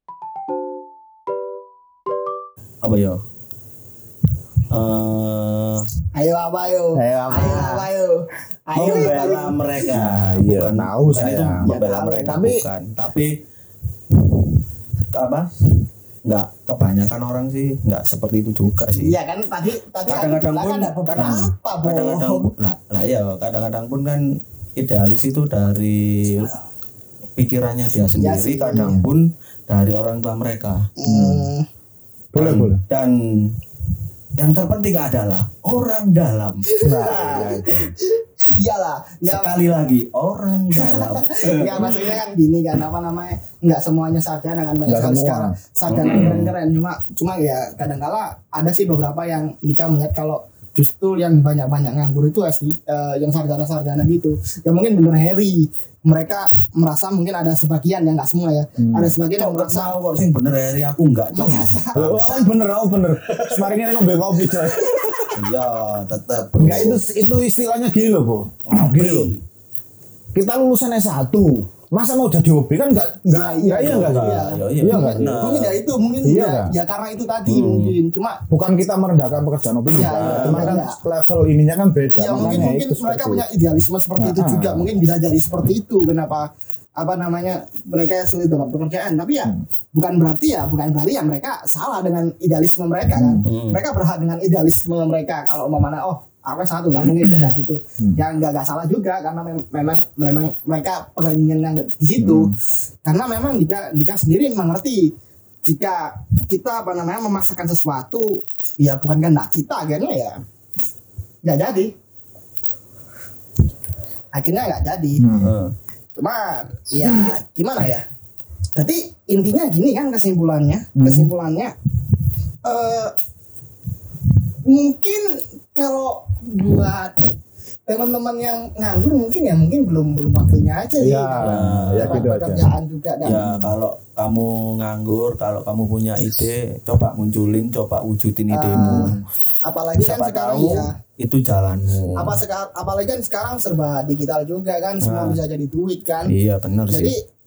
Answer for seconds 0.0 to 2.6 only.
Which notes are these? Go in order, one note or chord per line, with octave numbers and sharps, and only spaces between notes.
B5
A5
G5
D4 F#4 C5 A5
G4 B4 D5 B5
G4 B4 D5 C6
D6